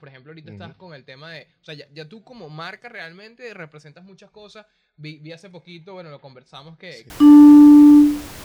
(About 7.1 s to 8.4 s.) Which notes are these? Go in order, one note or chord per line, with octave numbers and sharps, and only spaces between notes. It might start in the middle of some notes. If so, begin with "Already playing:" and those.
D4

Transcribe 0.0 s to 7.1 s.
Por ejemplo, ahorita estás Ujú. con el tema de. O sea, ya, ya tú como marca realmente representas muchas cosas. Vi, vi hace poquito, bueno, lo conversamos que, Sí.